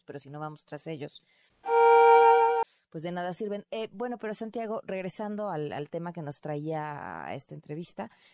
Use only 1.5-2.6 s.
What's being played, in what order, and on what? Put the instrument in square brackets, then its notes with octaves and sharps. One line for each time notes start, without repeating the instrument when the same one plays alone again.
[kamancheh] A#4 G5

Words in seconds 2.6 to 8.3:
pues de nada sirven. Eh, bueno, pero Santiago, regresando al, al, tema que nos traía a esta entrevista,